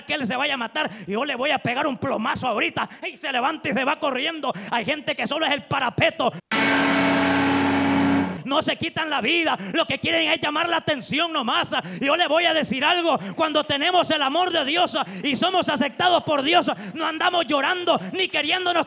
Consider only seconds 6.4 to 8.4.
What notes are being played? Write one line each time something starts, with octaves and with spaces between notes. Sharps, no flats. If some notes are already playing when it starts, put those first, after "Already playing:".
F#2 A3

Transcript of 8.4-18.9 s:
No se quitan la vida. Lo que quieren es llamar la atención nomás. Y yo le voy a decir algo, cuando tenemos el amor de Dios y somos aceptados por Dios, no andamos llorando ni queriéndonos